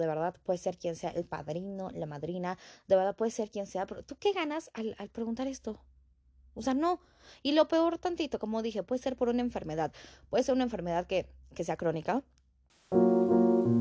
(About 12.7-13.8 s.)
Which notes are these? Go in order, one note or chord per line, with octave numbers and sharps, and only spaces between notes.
F#3 A#3 F4
F#3 A#3 F4
A#2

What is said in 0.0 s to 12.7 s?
De verdad, puede ser quien sea, el padrino, la madrina. De verdad, puede ser quien sea. Pero tú qué ganas al, al preguntar esto? O sea, no. Y lo peor tantito, como dije, puede ser por una enfermedad. Puede ser una enfermedad que, que sea crónica.